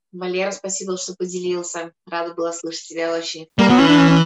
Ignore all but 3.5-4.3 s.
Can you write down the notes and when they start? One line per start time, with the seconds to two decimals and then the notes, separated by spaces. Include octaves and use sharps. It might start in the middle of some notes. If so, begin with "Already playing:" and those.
3.58 G3 A#3
3.69 F#3 B3
3.78 E3 C#4
3.88 D4
3.98 C#4
4.09 C#4